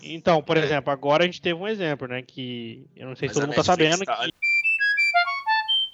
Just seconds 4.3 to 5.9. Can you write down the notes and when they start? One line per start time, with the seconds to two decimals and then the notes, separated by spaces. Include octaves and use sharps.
4.42 D7
4.64 E7
4.80 G#6
4.97 D7
5.14 F5
5.26 C#6
5.46 A5
5.68 G7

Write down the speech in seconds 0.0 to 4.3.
Então, por É. exemplo, agora a gente teve um exemplo, né? Que eu não sei se Mas todo a mundo tá Netflix sabendo tá- A que.